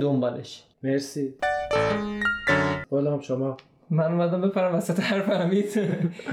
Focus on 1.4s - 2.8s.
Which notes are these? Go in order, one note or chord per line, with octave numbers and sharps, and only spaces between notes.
D5 F#5 A6
A1 A4 D5
G#3
F6 A#6
F#2 D3 C#5 A6 B6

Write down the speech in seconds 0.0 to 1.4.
دنبالش. مرسی.